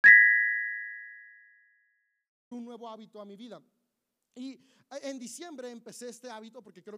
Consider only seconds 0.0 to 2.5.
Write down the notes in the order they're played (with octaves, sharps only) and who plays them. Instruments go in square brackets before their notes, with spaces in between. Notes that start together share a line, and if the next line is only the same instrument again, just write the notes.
[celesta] G#6 A#6 B6